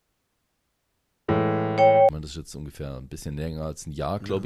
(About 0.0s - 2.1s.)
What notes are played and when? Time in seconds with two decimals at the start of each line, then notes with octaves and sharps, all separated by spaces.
1.28 A2 E3 G#3
1.78 C#5 G5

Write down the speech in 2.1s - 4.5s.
meine, das ist jetzt ungefähr ein bisschen länger als ein Jahr, glaube